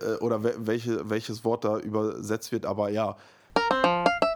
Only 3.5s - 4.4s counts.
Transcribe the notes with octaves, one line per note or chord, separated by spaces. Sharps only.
A#4
C4
F3
F5
E5